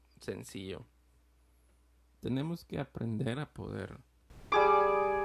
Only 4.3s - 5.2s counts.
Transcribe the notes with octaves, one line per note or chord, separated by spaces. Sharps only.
G3 G#4 D6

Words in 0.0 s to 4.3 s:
sencillo tenemos que aprender a poder